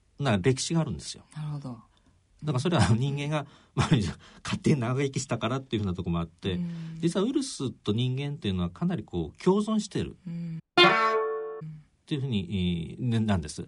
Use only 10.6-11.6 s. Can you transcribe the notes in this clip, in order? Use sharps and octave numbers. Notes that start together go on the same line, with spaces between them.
F4
F#3
A3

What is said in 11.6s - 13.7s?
ていうふうに、ね、なんです。